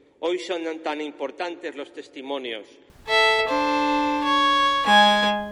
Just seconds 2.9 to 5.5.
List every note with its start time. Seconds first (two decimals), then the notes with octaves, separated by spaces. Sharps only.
3.06 A4 E5
3.48 D4 C5
4.24 C#5
4.86 G#3 G#5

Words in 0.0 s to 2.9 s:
Hoy son tan importantes los testimonios,